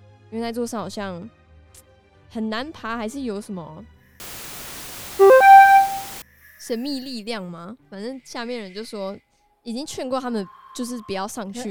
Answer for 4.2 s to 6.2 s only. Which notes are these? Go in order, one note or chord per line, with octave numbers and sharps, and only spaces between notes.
G4
C5
G5